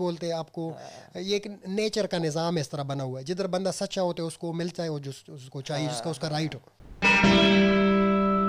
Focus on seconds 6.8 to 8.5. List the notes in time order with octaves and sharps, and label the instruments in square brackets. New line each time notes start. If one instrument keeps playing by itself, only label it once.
[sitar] G3 A#4
[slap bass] G3 [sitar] E4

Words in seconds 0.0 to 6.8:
बोलते हैं आपको ये एक नेचर का निज़ाम इस तरह बना हुआ है। जिधर बंदा सच्चा होता है उसको मिलता है वो जिस उसको चाहिए जिसका उसका राइट हो।